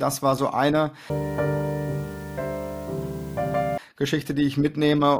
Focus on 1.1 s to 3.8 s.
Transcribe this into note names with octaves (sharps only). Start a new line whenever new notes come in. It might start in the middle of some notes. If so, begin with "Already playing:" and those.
Already playing: D2 D3 G3 A#4 D5
D2 D3 G3 A#4 D5
D2 D3 G3
D2 D3 G3 C5 E5
D2 C3 E3 G3
D2 C3 E3 G3 D5 F5
D5 F5